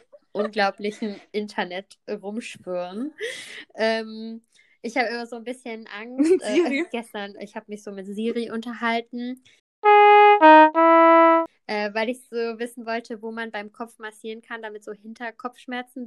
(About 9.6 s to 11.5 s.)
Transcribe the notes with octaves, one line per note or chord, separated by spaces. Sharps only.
G#4
D#4
E4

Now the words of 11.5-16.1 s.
äh, weil ich so wissen wollte, wo man beim Kopf massieren kann, damit so Hinterkopfschmerzen